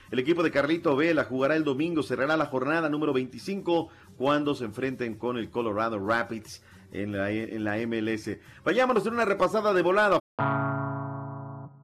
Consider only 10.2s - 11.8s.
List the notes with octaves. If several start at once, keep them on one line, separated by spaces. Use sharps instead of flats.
A2 C#3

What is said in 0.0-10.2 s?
El equipo de Carlito Vela jugará el domingo, cerrará la jornada número 25 cuando se enfrenten con el Colorado Rapids en la, en la MLS. Vayámonos en una repasada de volada.